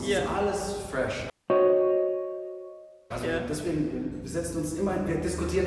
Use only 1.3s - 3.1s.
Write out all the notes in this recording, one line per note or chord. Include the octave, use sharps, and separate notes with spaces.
F#4 C5 C#5 D#5